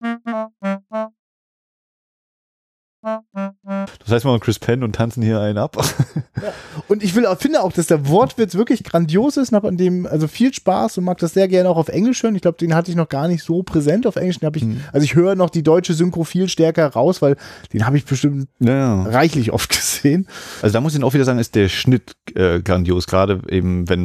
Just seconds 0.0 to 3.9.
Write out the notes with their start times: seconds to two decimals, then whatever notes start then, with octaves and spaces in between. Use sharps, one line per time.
0.03 A#3
0.27 A#3
0.33 A3
0.64 G3
0.93 A3
3.05 A3
3.36 G3
3.66 G3